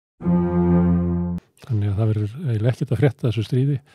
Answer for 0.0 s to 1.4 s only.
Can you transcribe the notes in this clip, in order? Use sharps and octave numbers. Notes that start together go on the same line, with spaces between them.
F2 F3